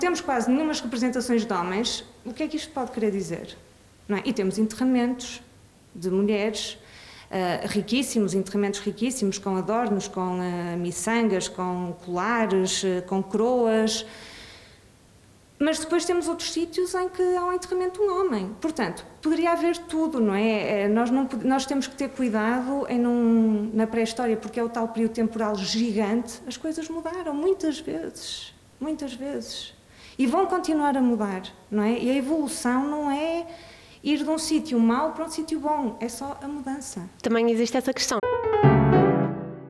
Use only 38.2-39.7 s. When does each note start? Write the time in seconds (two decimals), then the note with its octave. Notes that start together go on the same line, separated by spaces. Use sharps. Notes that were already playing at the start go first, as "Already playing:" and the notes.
38.23 B4
38.32 A#4
38.44 A4
38.53 G#4
38.63 C#2 C#3 F#3 A3 G4
38.92 C#3 E3 G3 F#4
39.02 G4